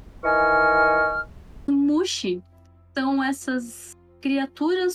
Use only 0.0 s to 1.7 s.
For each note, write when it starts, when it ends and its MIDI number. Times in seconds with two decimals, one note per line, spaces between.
0.24 1.20 51
0.24 1.20 52
0.24 1.20 75
0.24 1.20 80
0.24 1.20 85
0.24 1.20 89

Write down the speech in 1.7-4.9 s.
Mushi são essas criaturas